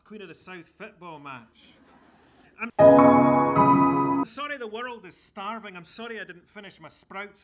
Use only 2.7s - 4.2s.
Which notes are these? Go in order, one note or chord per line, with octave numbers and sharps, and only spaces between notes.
C#2 C#3 G#3 B3 D#5 G#5
G#5 C#6
C#2 C#3 F#3 B5 D#6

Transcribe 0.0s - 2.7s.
Queen of the South football match. I'm